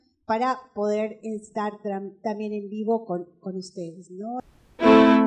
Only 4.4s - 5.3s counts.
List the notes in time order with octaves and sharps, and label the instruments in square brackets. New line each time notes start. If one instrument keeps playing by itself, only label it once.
[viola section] A3 C4 E4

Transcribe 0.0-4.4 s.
para poder estar también en vivo con, con ustedes, ¿no?